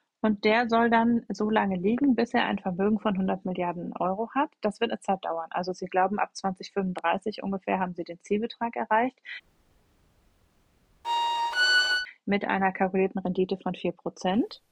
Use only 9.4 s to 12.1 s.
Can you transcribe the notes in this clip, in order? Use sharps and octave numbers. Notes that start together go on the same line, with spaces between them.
A#5
F#6